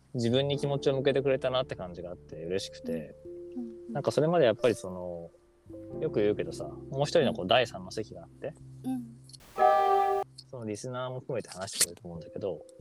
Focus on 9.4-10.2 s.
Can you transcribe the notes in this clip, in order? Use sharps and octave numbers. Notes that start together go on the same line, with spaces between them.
G4 A#4 D#5 F#5